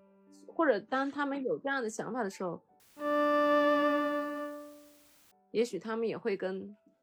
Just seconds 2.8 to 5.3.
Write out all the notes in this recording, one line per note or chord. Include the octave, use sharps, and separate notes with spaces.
D4 D5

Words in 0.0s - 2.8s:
或者当他们有这样的想法的时候，